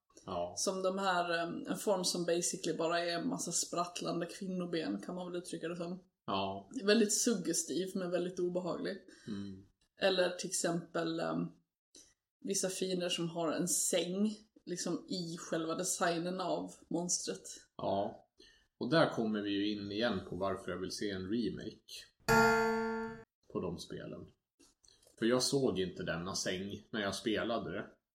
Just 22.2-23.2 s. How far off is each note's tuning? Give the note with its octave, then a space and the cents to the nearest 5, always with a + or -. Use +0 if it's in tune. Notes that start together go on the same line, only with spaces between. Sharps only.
A3 +35 F4 +0 G#5 +0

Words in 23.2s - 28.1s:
på de spelen. För jag såg inte denna säng när jag spelade det.